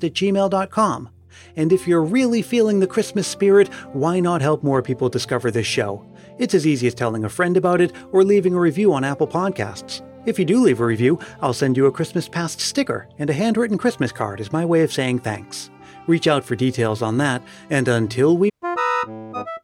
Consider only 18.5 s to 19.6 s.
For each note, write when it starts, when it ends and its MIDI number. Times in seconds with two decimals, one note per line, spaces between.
18.63 18.74 65
18.77 19.03 71
18.77 19.03 82
18.77 19.03 87
18.77 19.03 88
19.05 19.32 45
19.34 19.41 44
19.34 19.41 59
19.34 19.41 87
19.46 19.56 76